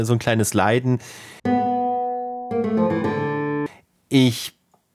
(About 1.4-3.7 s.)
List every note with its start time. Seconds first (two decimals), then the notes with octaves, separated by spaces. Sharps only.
1.45 B3
2.51 A#3
2.64 A3
2.77 F3
2.90 E3
3.04 D3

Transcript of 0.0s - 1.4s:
so ein kleines Leiden.